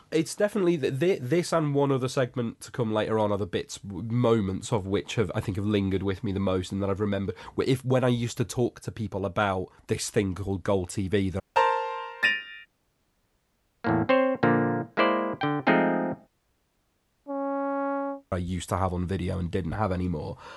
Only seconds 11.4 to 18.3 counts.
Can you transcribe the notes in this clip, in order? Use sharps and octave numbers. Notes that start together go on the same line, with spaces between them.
A#4 C5 A5 A#5 C6
A6 A#6 D7 D#7 F7
E2 A2 A#3
C4 C5 C#5
A#2 D3 F3 A#3
G#3 A#3 E4 C5 D5
D3 G5
F3 G#3 A3 C4 D#4 G#4
C#4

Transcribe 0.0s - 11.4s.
It's definitely th- this and one other segment to come later on are the bits, moments of which have I think have lingered with me the most, and that I've remembered. If when I used to talk to people about this thing called Goal TV that